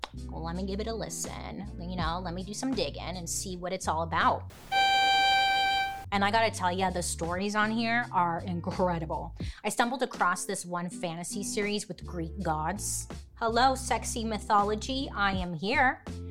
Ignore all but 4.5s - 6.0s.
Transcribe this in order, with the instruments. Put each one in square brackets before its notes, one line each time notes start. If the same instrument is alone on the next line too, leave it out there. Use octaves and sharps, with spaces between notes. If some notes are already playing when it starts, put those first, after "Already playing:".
[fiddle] G5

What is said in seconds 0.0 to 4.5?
well, let me give it a listen. You know, let me do some digging and see what it's all about.